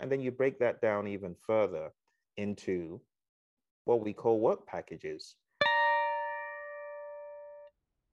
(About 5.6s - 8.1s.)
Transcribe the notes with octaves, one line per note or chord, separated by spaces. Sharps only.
D5 A#5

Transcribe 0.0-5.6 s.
And then you break that down even further into what we call work packages.